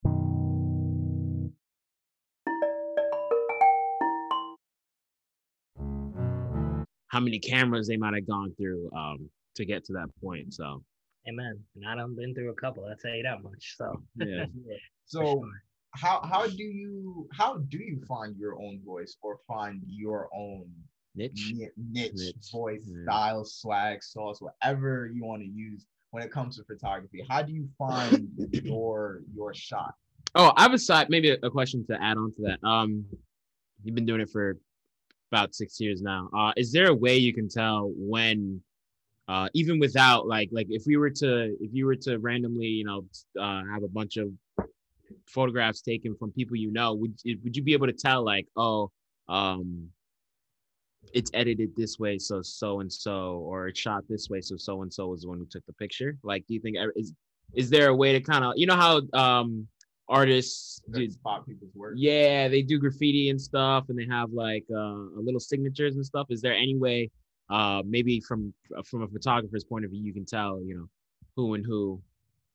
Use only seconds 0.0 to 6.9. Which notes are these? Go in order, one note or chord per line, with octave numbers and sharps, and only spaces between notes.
F#2 B2 D#3
E4
D5
D5
B5
A#4
G#5
G5
E4
C6
C#2
F#2 B2
D2 E3